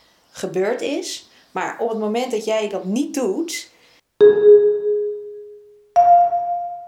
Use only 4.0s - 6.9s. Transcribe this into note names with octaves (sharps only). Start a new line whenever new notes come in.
G#4
F5